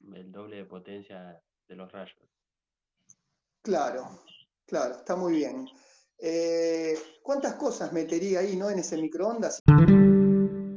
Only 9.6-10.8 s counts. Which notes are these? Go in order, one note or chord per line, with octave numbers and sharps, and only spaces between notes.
D3
E3
G3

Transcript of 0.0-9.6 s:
el doble de potencia de los rayos. Claro, claro, está muy bien. Eh, ¿cuántas cosas metería ahí, no, en ese microondas?